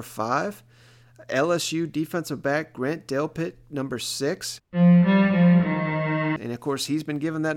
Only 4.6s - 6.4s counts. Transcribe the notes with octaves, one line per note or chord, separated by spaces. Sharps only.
F3
G3
F3
D#3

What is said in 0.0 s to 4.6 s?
five. LSU defensive back Grant Delpit, number six.